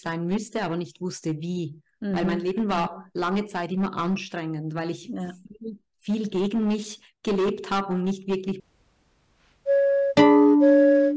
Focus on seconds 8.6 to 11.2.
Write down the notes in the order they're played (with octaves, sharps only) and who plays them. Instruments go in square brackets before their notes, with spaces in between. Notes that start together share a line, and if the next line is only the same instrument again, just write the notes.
[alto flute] C#5
[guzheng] D4 B5 [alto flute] G#4
[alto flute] C#5